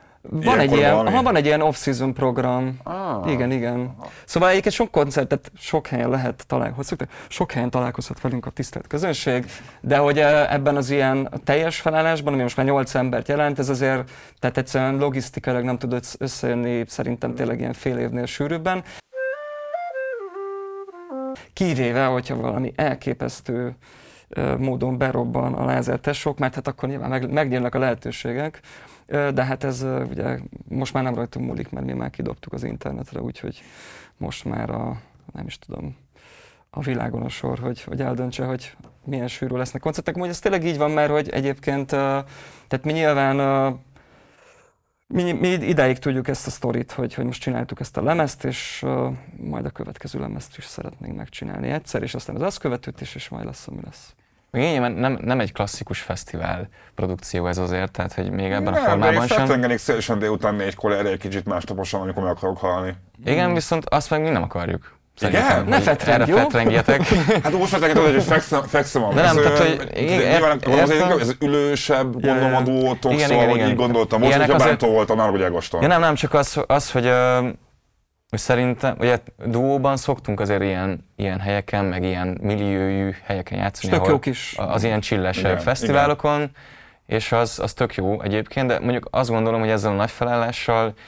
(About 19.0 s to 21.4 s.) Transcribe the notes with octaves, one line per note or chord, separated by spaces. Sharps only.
C5
D5
F5
C5
A#4
G4
F4
G4
G4
F4
C4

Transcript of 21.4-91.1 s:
kivéve, hogyha valami elképesztő eh, módon berobban a lázer mert hát akkor nyilván meg, megnyílnak a lehetőségek, de hát ez ugye most már nem rajtunk múlik, mert mi már kidobtuk az internetre, úgyhogy most már a, nem is tudom, a világon a sor, hogy, hogy eldöntse, hogy milyen sűrű lesznek koncertek. Hogy ez tényleg így van, mert hogy egyébként, tehát mi nyilván mi, mi idáig tudjuk ezt a sztorit, hogy, hogy most csináltuk ezt a lemezt, és uh, majd a következő lemezt is szeretnénk megcsinálni egyszer, és aztán az azt követőt is, és majd lesz, ami lesz. Még nyilván nem, nem egy klasszikus fesztivál produkció ez azért, tehát hogy még ebben a nem, formában én sem. feltengenék szélesen délután négykor erre egy kicsit más taposan, amikor meg akarok halni. Igen, viszont azt meg mi nem akarjuk. Szerintem, Ne hogy fetreng, erre jó? fetrengjetek. Hát úgy feltenget, hogy fekszem, fekszem a De nem, tehát, hogy igen, nyilván azért értem. ez ülősebb, gondolom a duótok, Igen, szóval, igen, hogy igen. így gondoltam. Most, hogyha bántó volt a Nargogy Ágoston. Ja nem, nem, csak az, az hogy, hogy szerintem, ugye duóban szoktunk azért ilyen, ilyen helyeken, meg ilyen milliójú helyeken játszani, tök ahol jó kis az ilyen csillesebb Igen, fesztiválokon, és az, az tök jó egyébként, de mondjuk azt gondolom, hogy ezzel a nagy felállással